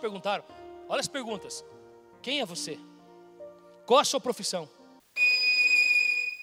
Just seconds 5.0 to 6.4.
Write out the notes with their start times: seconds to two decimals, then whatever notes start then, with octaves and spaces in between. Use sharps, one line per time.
5.18 D#7